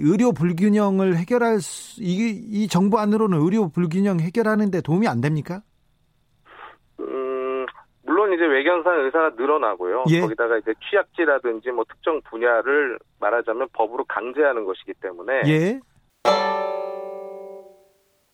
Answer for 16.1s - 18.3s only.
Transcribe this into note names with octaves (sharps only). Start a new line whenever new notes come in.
F#3 G3 A4 D5 A5